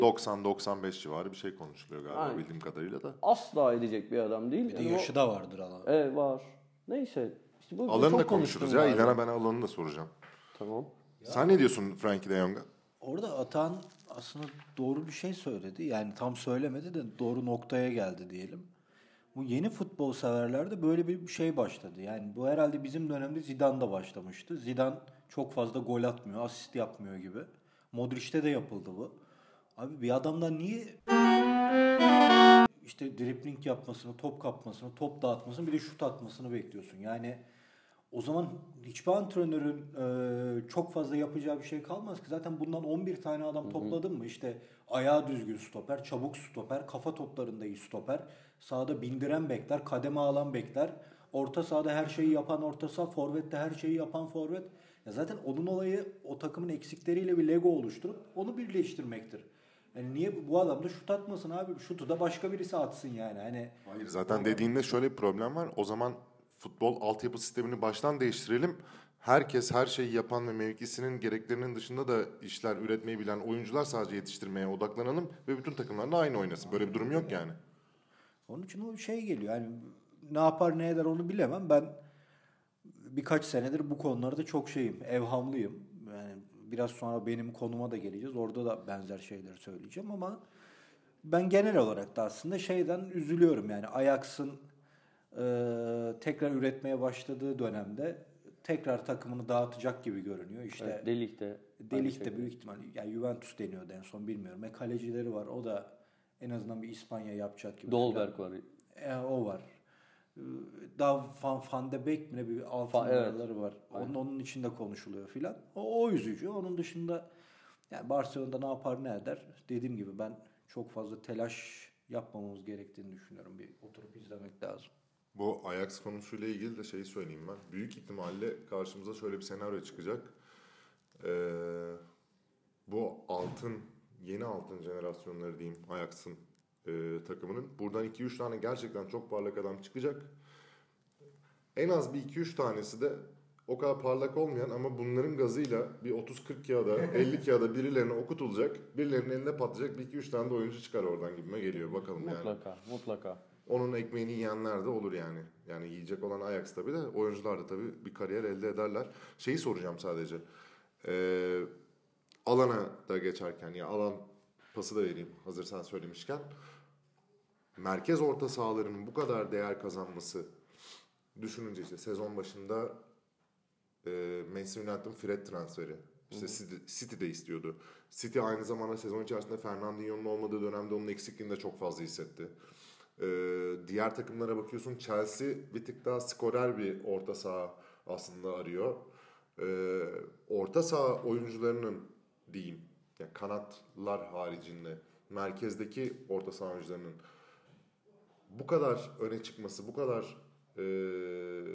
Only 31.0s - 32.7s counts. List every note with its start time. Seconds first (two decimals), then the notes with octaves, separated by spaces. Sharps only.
31.09 A#3 G4
31.24 F#4
31.39 B3
31.70 C4
31.99 B3 E4
32.09 D4
32.20 D4
32.29 A#3 F#4